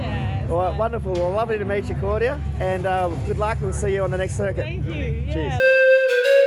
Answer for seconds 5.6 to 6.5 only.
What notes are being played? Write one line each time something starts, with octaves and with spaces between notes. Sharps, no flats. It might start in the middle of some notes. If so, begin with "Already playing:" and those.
Already playing: C5
B4
C#5